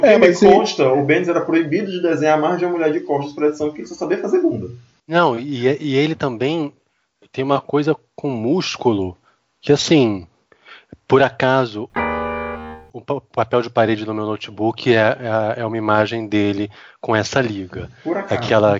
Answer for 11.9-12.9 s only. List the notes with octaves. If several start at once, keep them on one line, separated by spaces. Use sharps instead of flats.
D#2 G#4 B4 D5 A#5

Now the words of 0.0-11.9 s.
que É, me consta, o Benes era proibido de desenhar mais de uma mulher de costas por edição, porque ele só sabia fazer bunda. Não, e, e ele também tem uma coisa com músculo que, assim, por acaso,